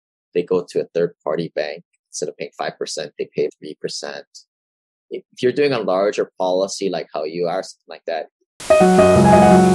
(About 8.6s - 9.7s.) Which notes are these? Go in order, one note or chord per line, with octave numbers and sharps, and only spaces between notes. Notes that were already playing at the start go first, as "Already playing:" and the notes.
D#5
F#3 F#5
F#2 D#5
C#2
G#5
C#2 D#5
F#5
F#3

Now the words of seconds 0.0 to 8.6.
they go to a third party bank. Instead of paying 5%, they pay 3%. If you're doing a larger policy like how you are, something like that,